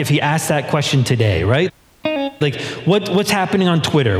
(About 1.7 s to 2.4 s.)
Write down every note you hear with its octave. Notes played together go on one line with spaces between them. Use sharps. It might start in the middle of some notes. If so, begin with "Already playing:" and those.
D#4
C#4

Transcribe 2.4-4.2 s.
Like what, what's happening on Twitter?